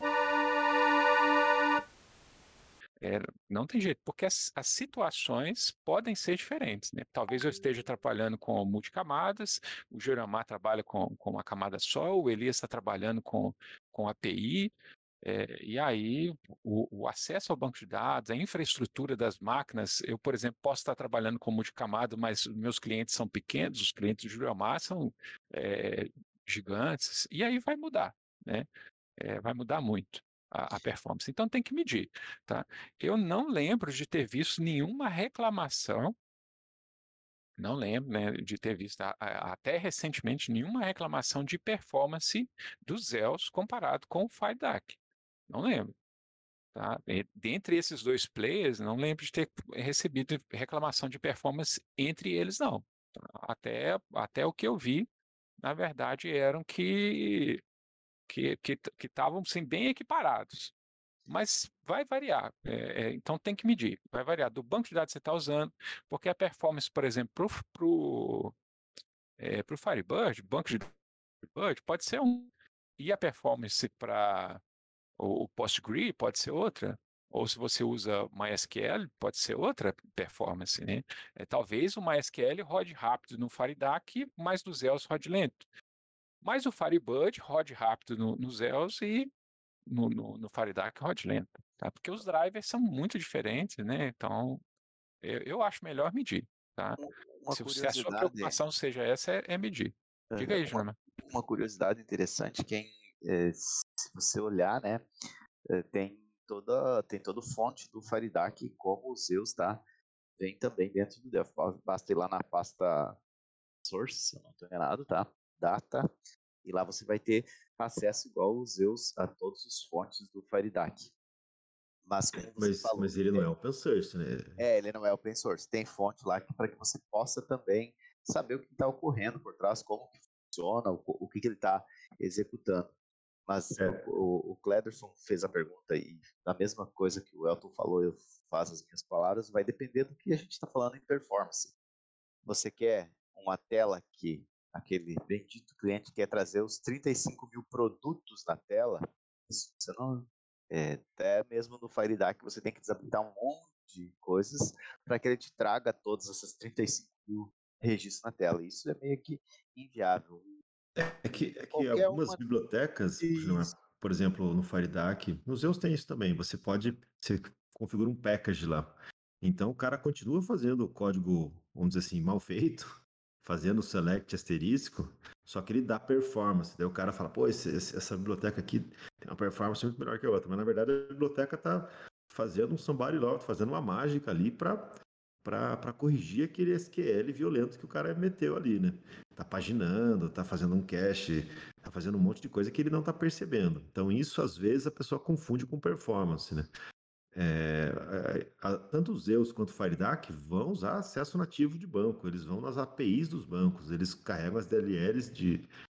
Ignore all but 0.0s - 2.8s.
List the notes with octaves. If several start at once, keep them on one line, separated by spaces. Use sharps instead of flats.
D4 B4 D5 A#5